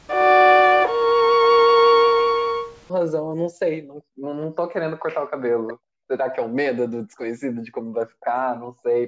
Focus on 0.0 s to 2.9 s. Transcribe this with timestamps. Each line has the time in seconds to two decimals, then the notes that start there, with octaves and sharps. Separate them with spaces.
0.14 F#4 D5
0.90 A#4 C#6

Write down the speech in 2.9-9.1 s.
razão eu não sei, não, não tô querendo cortar o cabelo. Será que é o medo do desconhecido de como vai ficar? Não sei.